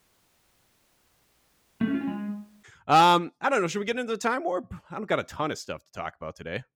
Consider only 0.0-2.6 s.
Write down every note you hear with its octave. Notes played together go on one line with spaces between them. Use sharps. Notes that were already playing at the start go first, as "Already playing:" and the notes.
A3
C#4
F4
C#4
G#3